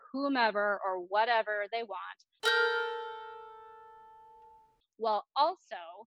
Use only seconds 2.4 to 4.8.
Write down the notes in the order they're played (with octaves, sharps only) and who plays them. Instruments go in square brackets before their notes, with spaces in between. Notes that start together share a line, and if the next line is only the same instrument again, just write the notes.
[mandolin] A4 A#4 G6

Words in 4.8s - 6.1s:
while also